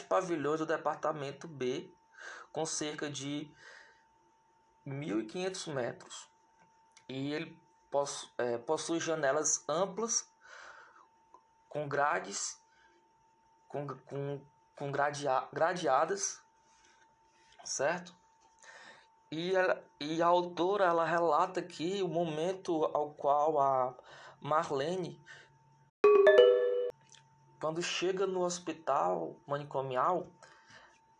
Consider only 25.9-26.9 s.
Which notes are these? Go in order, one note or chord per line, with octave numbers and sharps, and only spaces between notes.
G#4
G4
D#5
B4